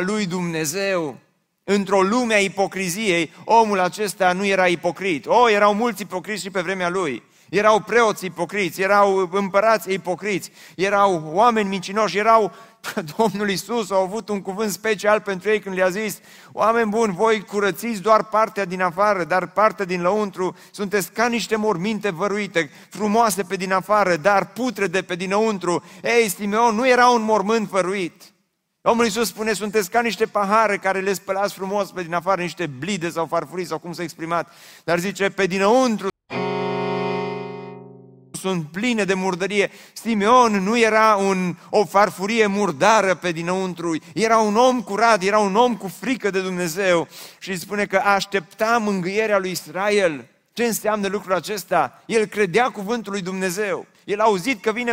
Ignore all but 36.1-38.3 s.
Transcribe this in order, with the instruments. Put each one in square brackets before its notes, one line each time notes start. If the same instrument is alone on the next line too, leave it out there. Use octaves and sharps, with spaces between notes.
[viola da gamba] C3 F#3 G#4